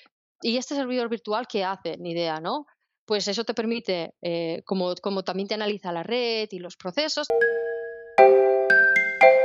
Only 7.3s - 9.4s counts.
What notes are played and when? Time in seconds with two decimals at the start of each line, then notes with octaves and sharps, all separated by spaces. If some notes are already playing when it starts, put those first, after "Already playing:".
Already playing: A#4 E5 G5
7.41 G#6
8.18 G4 C5 E5 G5
8.70 G6
8.96 C7
9.21 C5 E5 G5 C7